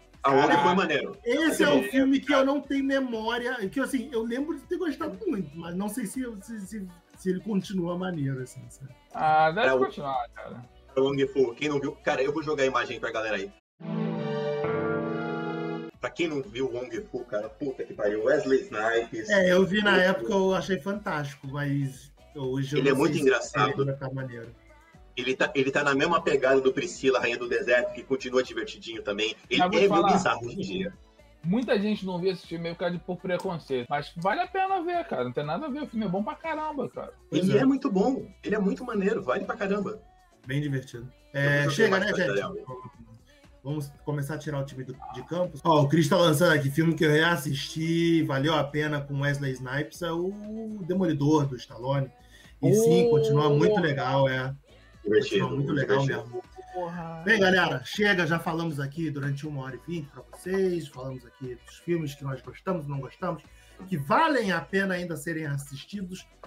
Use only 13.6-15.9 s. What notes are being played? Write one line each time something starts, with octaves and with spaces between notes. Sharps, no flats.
E3 G3 A3
D3 D5 G5 A#5
G2 E3 A#3
G#4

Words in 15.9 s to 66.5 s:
Pra quem não viu o Wong Fu, cara, puta que pariu, Wesley Snipes. É, eu vi na época, eu achei fantástico, mas hoje Ele é muito engraçado. Ele, maneiro. ele, tá, ele tá na mesma pegada do Priscila, Rainha do Deserto, que continua divertidinho também. Ele é meio bizarro hoje em dia. Muita gente não viu esse filme meio cara de por preconceito. Mas vale a pena ver, cara. Não tem nada a ver. O filme é bom pra caramba, cara. Ele é. é muito bom. Ele é muito maneiro. Vale pra caramba. Bem divertido. É, chega, né, gente? Vamos começar a tirar o time do, de campo. Ó, o Cris tá lançando aqui filme que eu reassisti, valeu a pena com Wesley Snipes, é o Demolidor do Stallone. E oh, sim, continua muito legal, é. Divertido. Continua muito legal mesmo. Porra. Bem, galera, chega, já falamos aqui durante uma hora e vinte para vocês, falamos aqui dos filmes que nós gostamos, não gostamos, que valem a pena ainda serem assistidos